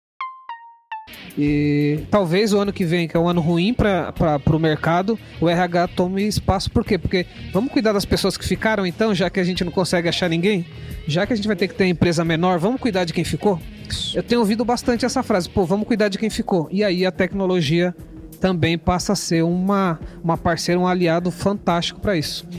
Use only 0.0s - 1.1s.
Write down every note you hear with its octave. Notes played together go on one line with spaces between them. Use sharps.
C6
A#5
A5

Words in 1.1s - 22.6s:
E talvez o ano que vem, que é um ano ruim para o mercado, o RH tome espaço. Por quê? Porque vamos cuidar das pessoas que ficaram então, já que a gente não consegue achar ninguém? Já que a gente vai ter que ter empresa menor, vamos cuidar de quem ficou? Eu tenho ouvido bastante essa frase, pô, vamos cuidar de quem ficou. E aí a tecnologia também passa a ser uma, uma parceira, um aliado fantástico para isso.